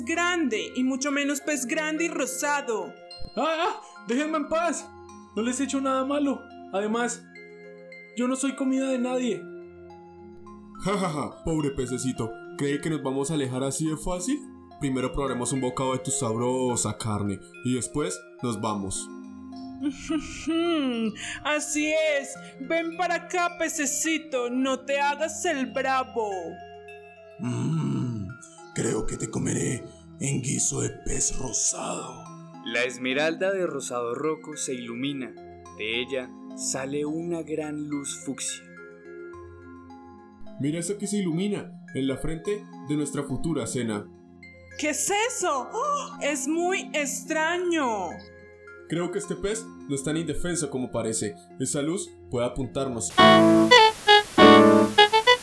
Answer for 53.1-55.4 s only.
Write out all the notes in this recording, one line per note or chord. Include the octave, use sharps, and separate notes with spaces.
A2 E3 A3 E4 F#4
B4
A4
G#4
A2 G#3 D4 F#4 A4
G#4
A4
B4